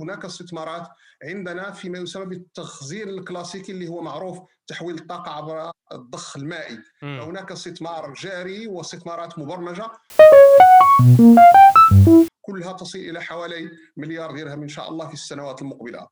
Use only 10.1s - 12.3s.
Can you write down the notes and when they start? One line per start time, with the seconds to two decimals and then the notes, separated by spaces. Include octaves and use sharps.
10.19 D#5
10.32 C#5
10.60 F#5
10.81 C#6
10.99 B2
11.19 A#3
11.37 F5
11.54 G5
11.76 E6
11.91 G2
12.07 E4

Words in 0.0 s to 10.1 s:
هناك استثمارات عندنا فيما يسمى بالتخزين الكلاسيكي اللي هو معروف تحويل الطاقه عبر الضخ المائي. فهناك استثمار جاري واستثمارات مبرمجة.